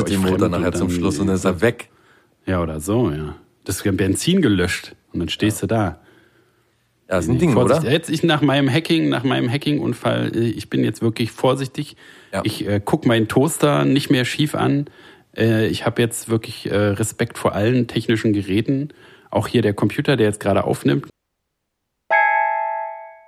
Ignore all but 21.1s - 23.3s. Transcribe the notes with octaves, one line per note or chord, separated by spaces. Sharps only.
E5 G#5 A5 G#6 C7 C#7